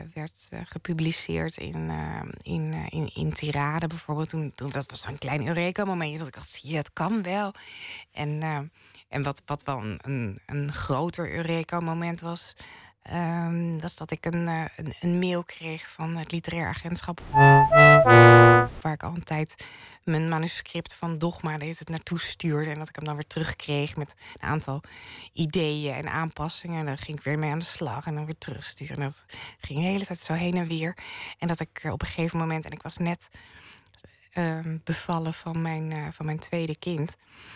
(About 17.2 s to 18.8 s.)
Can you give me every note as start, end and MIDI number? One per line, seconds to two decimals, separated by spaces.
17.34 17.59 49
17.34 17.65 81
17.71 17.96 50
17.71 18.01 76
18.05 18.63 46
18.05 18.63 59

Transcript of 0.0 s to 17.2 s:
werd uh, gepubliceerd in, in, in, in Tirade bijvoorbeeld. Toen, toen, dat was zo'n klein Eureka-momentje dat ik dacht, zie je, het kan wel. En, en wat, wat wel een, een, een groter Eureka-moment was... Um, dat is dat ik een, eh, een, een, mail kreeg van het literair agentschap...